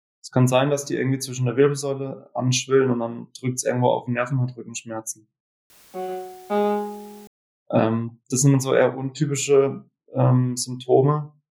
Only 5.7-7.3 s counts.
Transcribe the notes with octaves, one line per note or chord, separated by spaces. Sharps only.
F#3
G#3